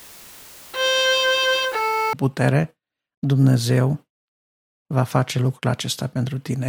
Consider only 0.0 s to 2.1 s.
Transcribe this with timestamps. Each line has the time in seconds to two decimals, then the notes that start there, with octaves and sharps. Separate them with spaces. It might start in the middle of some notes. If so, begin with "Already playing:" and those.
0.76 C5
1.75 A4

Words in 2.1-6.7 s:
putere, Dumnezeu va face lucrul acesta pentru tine.